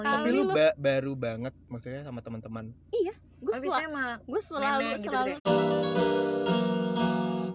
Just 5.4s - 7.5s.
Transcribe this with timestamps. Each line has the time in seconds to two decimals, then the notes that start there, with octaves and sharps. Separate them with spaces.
5.45 G2 E3 G3 A#3 D5
5.58 E5
5.71 D5
5.83 C#5
5.95 G2 E3 G3 A#3 B4
6.46 F#2 E3 A#3 A#4
6.96 F#2 E3 A#3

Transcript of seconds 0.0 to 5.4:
tapi kali lu ba- baru banget maksudnya sama teman-teman gue Gue selalu gue selalu gitu selalu deh.